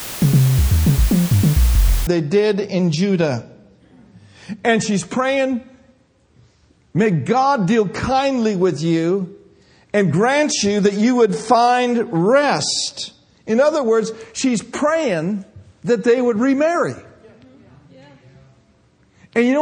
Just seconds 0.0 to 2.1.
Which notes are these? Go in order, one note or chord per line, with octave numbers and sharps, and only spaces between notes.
C#3
C3
C2
D#2
C#3
G#1
F3
G2
D3
A#1
F#1
E1